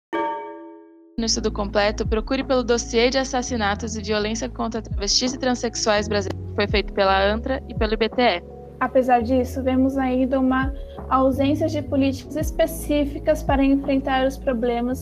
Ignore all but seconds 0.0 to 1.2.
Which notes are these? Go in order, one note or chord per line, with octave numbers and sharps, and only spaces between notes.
E4 G#4 D5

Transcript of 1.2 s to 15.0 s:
no estudo completo, procure pelo dossiê de assassinatos e violência contra travestis e transexuais brasileiros, que foi feito pela ANTRA e pelo IBTE. Apesar disso, vemos ainda uma ausência de políticas específicas para enfrentar os problemas